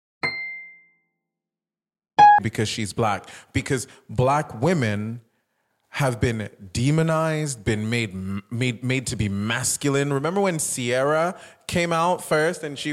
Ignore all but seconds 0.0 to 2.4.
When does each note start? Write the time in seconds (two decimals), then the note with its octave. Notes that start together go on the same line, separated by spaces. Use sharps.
0.23 C7
2.19 G#5